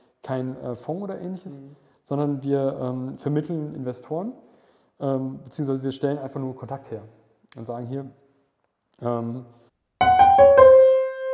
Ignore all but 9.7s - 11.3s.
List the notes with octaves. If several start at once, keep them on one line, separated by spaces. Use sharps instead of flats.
F#5
G5
C#5
C5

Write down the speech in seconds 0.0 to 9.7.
kein, äh, Fonds oder ähnliches, mhm. sondern wir ähm, vermitteln Investoren, ähm, beziehungsweise wir stellen einfach nur Kontakt her und sagen hier, ähm,